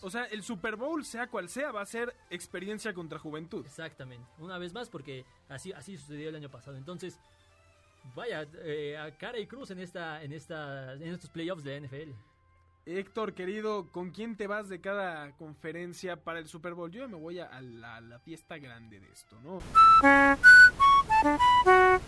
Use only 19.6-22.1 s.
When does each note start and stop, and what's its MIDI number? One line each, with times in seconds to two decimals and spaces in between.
19.75 19.99 88
20.02 20.32 61
20.44 20.65 90
20.80 21.00 85
21.09 21.21 81
21.24 21.36 62
21.39 21.61 83
21.65 21.95 66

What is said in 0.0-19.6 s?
O sea, el Super Bowl, sea cual sea, va a ser experiencia contra juventud. Exactamente. Una vez más, porque así, así sucedió el año pasado. Entonces, vaya, eh, a cara y cruz en, esta, en, esta, en estos playoffs de NFL. Héctor, querido, ¿con quién te vas de cada conferencia para el Super Bowl? Yo me voy a la, la fiesta grande de esto, ¿no?